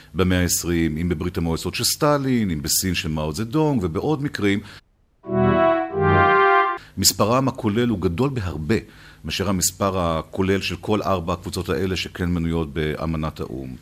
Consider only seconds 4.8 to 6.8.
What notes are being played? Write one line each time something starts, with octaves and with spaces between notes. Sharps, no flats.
E2 B2 G3 E4 F#4
F#2 D#3 G#3 F4 G4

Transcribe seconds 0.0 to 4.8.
במאה ה-20, אם בברית המועצות של סטלין, אם בסין של מאו זדונג ובעוד מקרים,